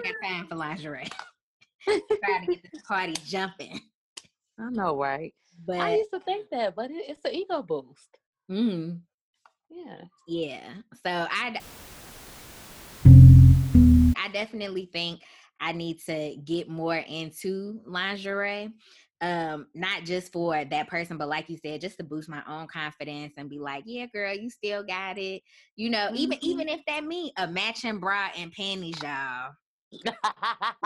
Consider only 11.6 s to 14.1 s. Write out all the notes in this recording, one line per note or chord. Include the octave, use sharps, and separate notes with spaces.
F1 C3 C#4
D#1 B3